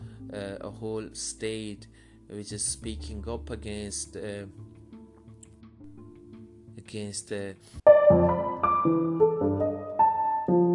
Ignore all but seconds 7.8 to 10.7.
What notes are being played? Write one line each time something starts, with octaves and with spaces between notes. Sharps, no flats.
D5
F2
B5
D6
E3
A4
G2
D#5
A5
F3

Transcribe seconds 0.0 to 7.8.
uh, a whole state which is speaking up against uh, against the